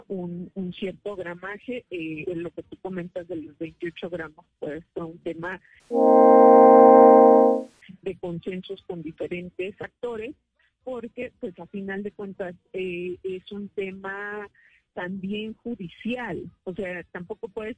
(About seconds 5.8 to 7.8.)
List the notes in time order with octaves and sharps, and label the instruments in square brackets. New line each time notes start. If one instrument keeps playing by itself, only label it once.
[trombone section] A#3 C4 D#4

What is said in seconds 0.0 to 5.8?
un, cierto gramaje, eh, en lo que tú comentas de los 28 gramos, pues fue un tema